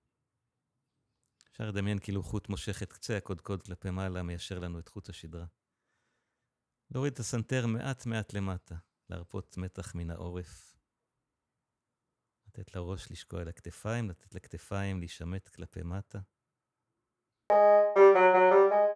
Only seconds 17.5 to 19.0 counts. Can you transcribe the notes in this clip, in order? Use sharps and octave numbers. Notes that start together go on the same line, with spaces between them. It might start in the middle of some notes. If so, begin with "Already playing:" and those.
Already playing: G#3
G3
F#3
F#3
G3
G#3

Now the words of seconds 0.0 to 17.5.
אפשר לדמיין כאילו חוט מושך את קצה הקודקוד כלפי מעלה, מיישר לנו את חוט השדרה. להוריד את הסנטר מעט מעט למטה, להרפות מתח מן העורף. לתת לראש לשקוע אל הכתפיים, לתת לכתפיים להישמט כלפי מטה.